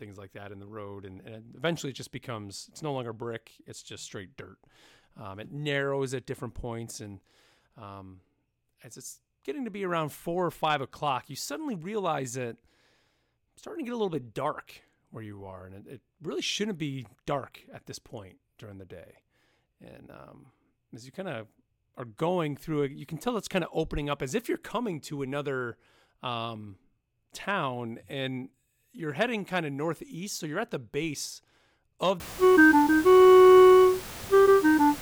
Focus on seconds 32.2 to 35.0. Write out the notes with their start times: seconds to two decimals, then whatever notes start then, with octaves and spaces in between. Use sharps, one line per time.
32.41 F#4
32.57 D#4
32.73 D4
32.88 D#4
33.05 F#4
34.32 G4
34.47 G4
34.63 D#4
34.79 D4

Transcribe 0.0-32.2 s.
things like that in the road, and, and eventually it just becomes, it's no longer brick, it's just straight dirt. Um, it narrows at different points, and um, as it's getting to be around four or five o'clock, you suddenly realize that it's starting to get a little bit dark where you are, and it, it really shouldn't be dark at this point during the day. And um, as you kind of are going through it, you can tell it's kind of opening up as if you're coming to another um, town and you're heading kind of northeast. So you're at the base of